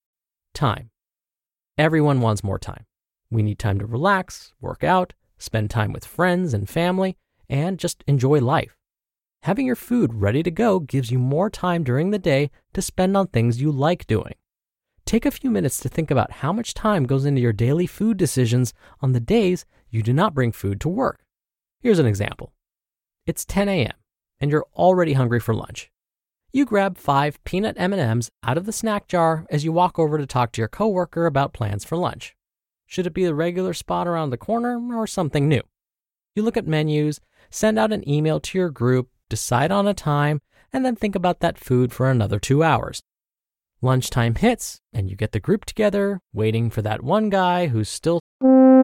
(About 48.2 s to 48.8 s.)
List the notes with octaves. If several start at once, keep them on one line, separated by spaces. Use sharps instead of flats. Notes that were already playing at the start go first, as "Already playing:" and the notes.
C4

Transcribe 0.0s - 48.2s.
Time. Everyone wants more time. We need time to relax, work out, spend time with friends and family, and just enjoy life. Having your food ready to go gives you more time during the day to spend on things you like doing. Take a few minutes to think about how much time goes into your daily food decisions on the days you do not bring food to work. Here's an example. It's 10 a.m. and you're already hungry for lunch. You grab 5 peanut M&Ms out of the snack jar as you walk over to talk to your coworker about plans for lunch. Should it be the regular spot around the corner or something new? You look at menus, send out an email to your group, decide on a time, and then think about that food for another two hours. Lunchtime hits, and you get the group together, waiting for that one guy who's still